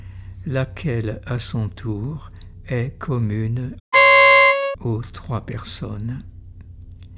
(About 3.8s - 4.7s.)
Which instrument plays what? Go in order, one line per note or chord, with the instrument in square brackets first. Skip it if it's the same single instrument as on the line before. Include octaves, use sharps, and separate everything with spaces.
[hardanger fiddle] C#5 [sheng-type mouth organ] C6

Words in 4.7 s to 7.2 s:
aux trois personnes.